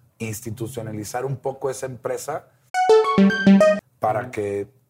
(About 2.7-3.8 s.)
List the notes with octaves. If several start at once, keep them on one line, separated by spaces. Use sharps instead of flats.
F#5
A4
C#6
G3
G6
G3
D#5